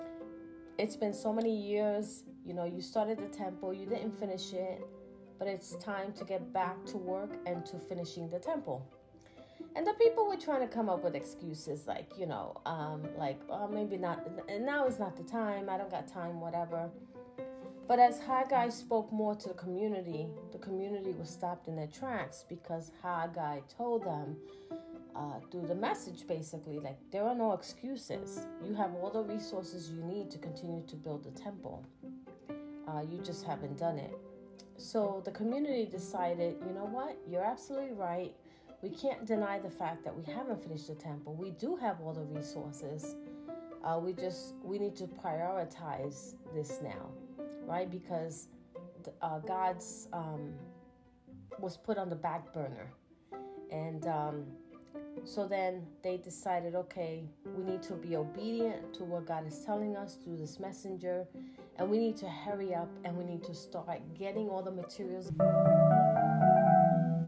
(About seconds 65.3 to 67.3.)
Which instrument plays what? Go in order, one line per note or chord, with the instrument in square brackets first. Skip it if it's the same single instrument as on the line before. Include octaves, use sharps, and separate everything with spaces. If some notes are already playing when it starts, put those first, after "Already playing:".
Already playing: [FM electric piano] D#3
F#3 D5 E5
D#3 D5 E5
A3 E5 F#5
D#3 F5 G5
F#3 E5 F#5
G5
E3 E5 F#5
B3